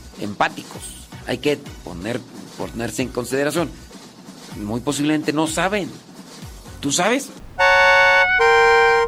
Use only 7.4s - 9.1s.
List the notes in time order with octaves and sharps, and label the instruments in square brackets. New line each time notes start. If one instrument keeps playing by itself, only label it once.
[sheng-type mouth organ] C#5 A5 A#5 [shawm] F#5
[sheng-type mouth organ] A#4 C6 [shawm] G5